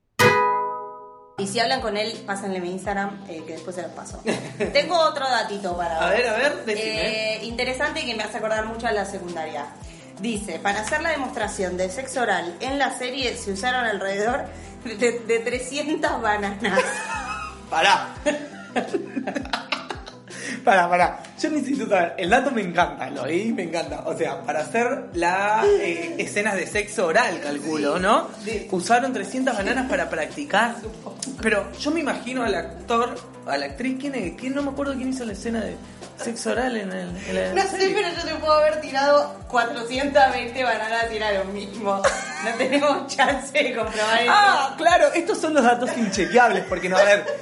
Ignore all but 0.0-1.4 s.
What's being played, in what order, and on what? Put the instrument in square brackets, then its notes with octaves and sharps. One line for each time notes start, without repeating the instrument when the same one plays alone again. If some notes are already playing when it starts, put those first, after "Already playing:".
[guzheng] G#4 B4 D#5